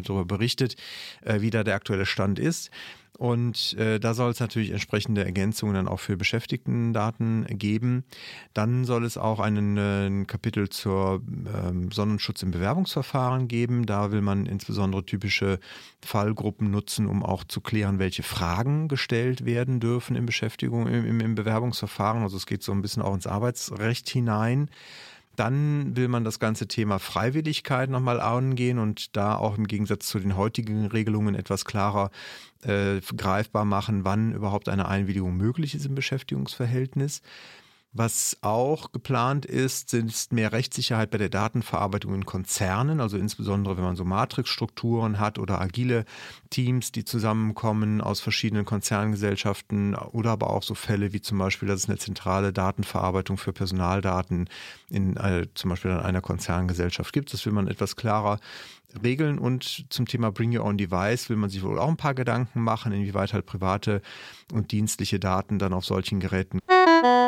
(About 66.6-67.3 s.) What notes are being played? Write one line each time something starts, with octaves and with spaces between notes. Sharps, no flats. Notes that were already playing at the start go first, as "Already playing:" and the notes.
F#4
E4
B3